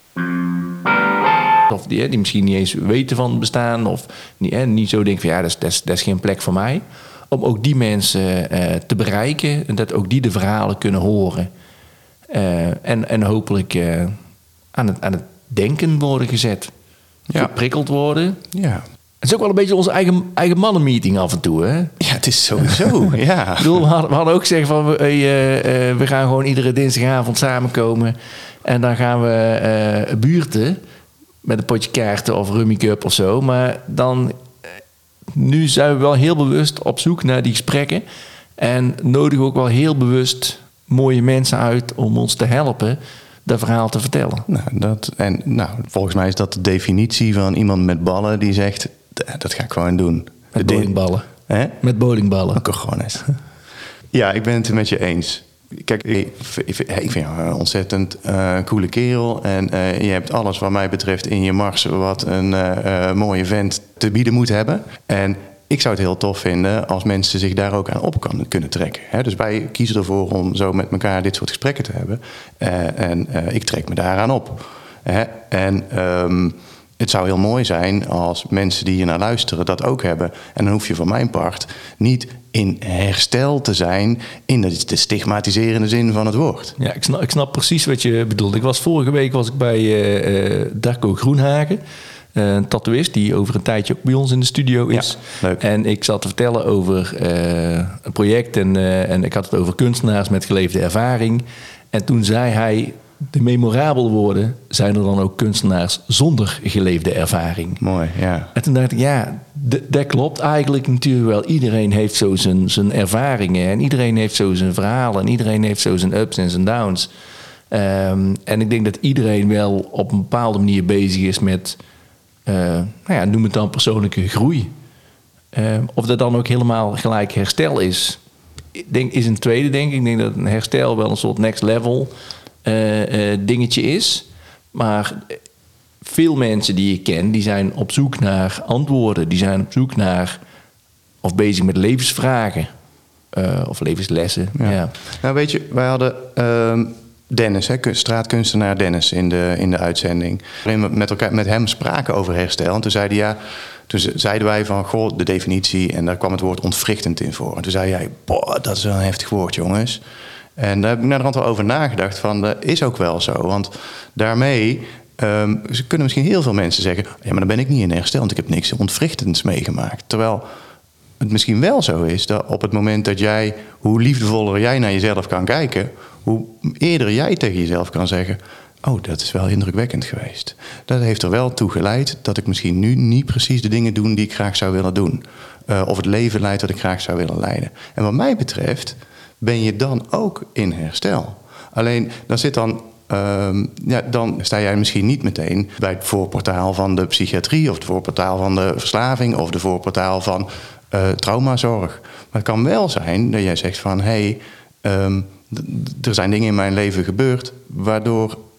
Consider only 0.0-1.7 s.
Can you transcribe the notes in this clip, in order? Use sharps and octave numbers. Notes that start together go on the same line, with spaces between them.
F2
D2 G3 B3 A#4
G#4 C5 A5